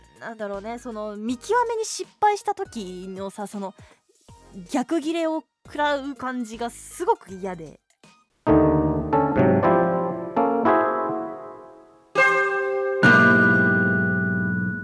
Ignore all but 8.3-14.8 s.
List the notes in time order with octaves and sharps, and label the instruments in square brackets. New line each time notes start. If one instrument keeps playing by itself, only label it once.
[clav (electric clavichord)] D#2 D3 D#3 A3 D#4
D3 C#4 A4
G#2 C3 F#3
F3 E4 G4 C5 D5
A#3 C#4 A4
E4 F#4 G#4 C5 E5
[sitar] G4 C5
[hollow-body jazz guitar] B1 G#2 A#3 [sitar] E4 G4 [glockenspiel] F#6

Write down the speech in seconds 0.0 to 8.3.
なんだろうね。その見極めに失敗した時のさその逆ギレを食らう感じがすごく嫌で。